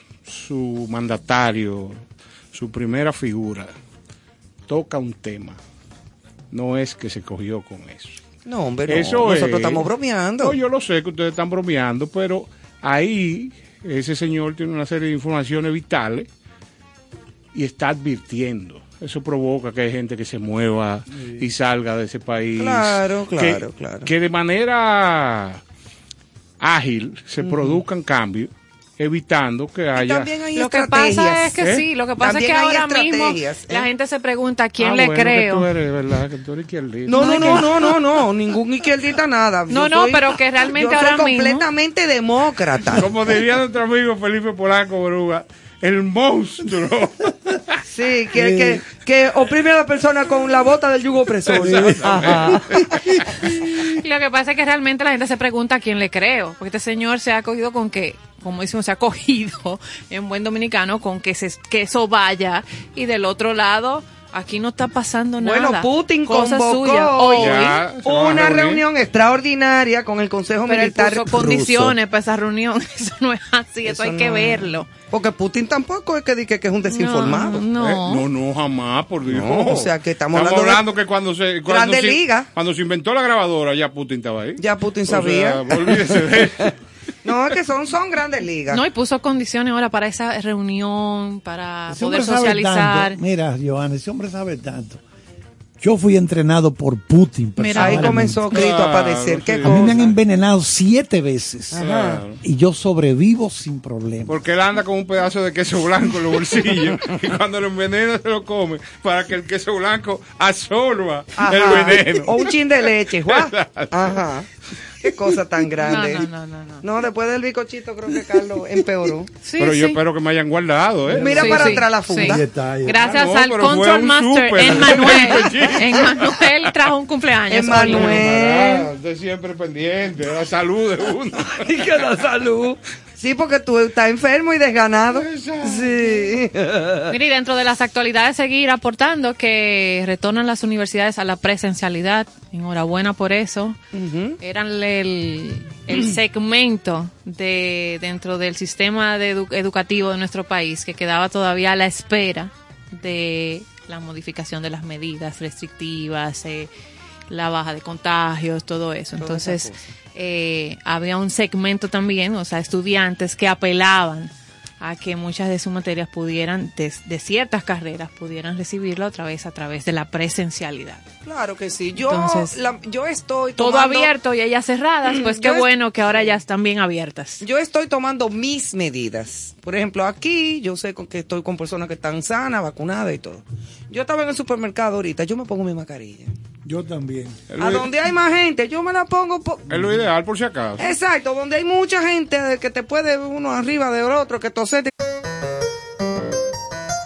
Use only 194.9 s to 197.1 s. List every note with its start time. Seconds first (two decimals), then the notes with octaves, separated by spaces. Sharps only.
195.00 C#4
195.24 E3
195.42 C#3
195.61 A#4
196.00 G3
196.16 A#1
196.32 C5
196.53 A#5
196.71 E3
196.89 F5